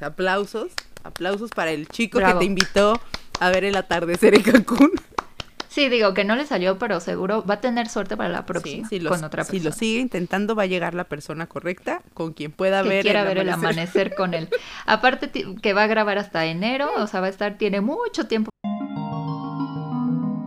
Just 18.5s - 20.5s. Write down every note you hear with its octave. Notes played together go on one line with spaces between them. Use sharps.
G#3 F5
C#4
D#3 A#5
D#3 C#6
D#3 C6
C#4
C#4 B5
D#3
B3
E3
G#3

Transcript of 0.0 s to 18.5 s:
Aplausos. Aplausos para el chico que te invitó a ver el atardecer en Cancún. Sí, digo que no le salió, pero seguro va a tener suerte para la próxima si con otra persona. Si lo sigue intentando, va a llegar la persona correcta con quien pueda que ver, quiera el, ver amanecer. el amanecer con él. Aparte que va a grabar hasta enero, o sea, va a estar, tiene mucho tiempo